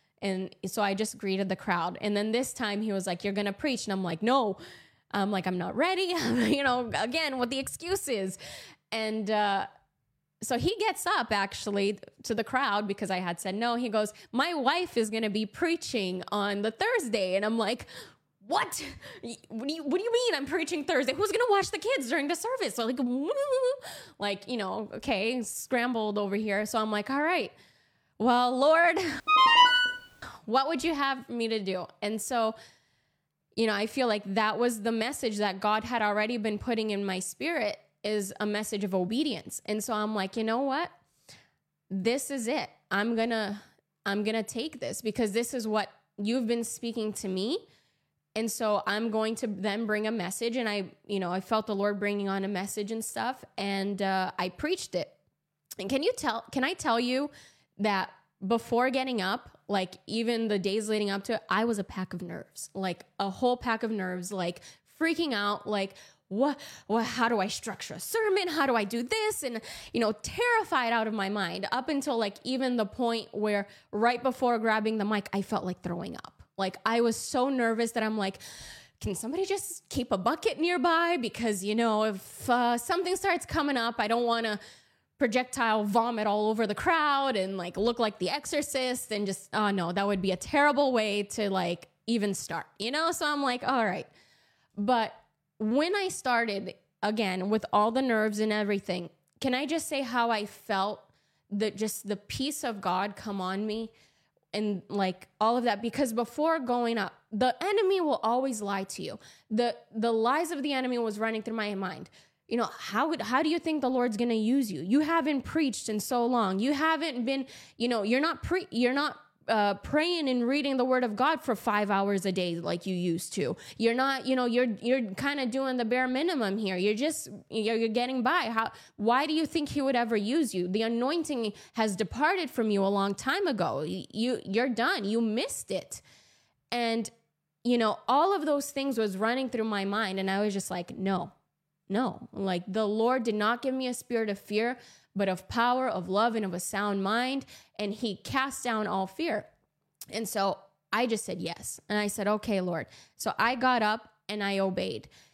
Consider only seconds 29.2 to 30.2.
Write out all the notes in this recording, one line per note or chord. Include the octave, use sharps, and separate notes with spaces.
D#6
C6
A#5
B5
F#6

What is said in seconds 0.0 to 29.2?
and so I just greeted the crowd. And then this time he was like, You're going to preach. And I'm like, No. I'm like, I'm not ready. you know, again, what the excuse is. And uh, so he gets up actually to the crowd because I had said no. He goes, My wife is going to be preaching on the Thursday. And I'm like, what? What do you What do you mean? I'm preaching Thursday. Who's gonna watch the kids during the service? So like, like you know, okay, scrambled over here. So I'm like, all right, well, Lord,